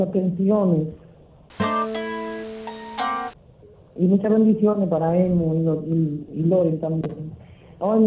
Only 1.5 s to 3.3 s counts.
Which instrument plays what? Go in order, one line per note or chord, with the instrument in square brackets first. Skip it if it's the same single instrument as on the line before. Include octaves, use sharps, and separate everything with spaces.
[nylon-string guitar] A3 [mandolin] D4 D#4 C5
[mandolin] E4
A#5
A#3 C4 F#5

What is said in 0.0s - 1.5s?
atenciones